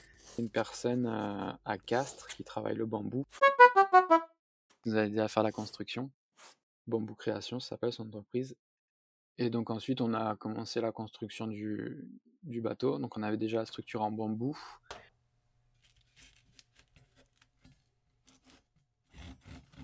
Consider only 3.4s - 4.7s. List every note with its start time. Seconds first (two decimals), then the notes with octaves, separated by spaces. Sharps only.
3.42 C#5
3.60 B4
3.76 G4
3.93 F#4
4.10 E4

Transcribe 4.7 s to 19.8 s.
Nous a aidé à faire la construction. Bambou Création, s'appelle son entreprise. Et donc ensuite, on a commencé la construction du, du bateau. Donc on avait déjà la structure en bambou.